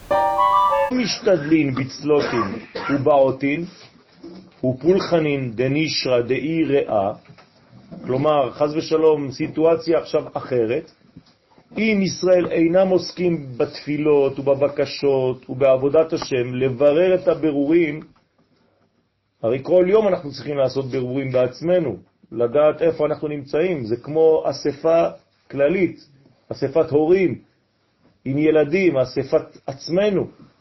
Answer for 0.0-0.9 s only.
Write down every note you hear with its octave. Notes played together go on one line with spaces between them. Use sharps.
D5 G5 A#5
B5 C#6
D6
C#5 A5